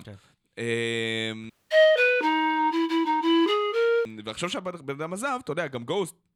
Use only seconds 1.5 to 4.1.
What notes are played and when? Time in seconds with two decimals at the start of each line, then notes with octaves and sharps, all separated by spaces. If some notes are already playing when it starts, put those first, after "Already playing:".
1.71 D#5
1.96 B4
2.22 D#4
2.72 E4
2.89 E4
3.05 D#4
3.22 E4
3.47 G#4
3.73 A#4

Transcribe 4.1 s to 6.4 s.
ועכשיו שהבן אדם עזב, אתה יודע, גם Ghost,